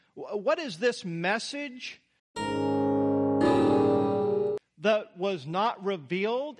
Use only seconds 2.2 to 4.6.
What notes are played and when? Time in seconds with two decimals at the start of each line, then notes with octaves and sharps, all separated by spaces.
2.36 G#2 D#3 C#4 A#4
3.41 A#2 C#3 G3 D#4 F4 A4